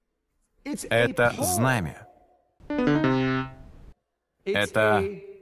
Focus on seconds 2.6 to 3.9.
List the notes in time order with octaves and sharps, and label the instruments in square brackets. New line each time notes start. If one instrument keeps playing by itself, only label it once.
[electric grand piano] D4
B3
D3
D#4
C3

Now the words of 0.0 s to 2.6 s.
Это знамя.